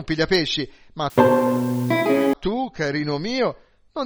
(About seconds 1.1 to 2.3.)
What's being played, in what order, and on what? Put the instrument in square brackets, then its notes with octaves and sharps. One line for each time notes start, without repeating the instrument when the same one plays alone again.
[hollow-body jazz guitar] B2 C5 A5
[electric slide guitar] E4
C#4 G#4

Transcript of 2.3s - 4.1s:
tu, carino mio, non